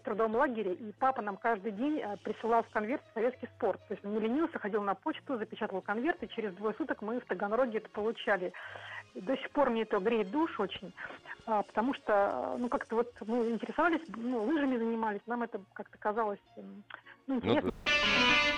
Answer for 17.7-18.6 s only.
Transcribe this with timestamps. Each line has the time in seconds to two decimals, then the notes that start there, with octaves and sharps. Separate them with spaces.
17.87 D4
18.03 G#3 C#4
18.16 B3 B4
18.29 D4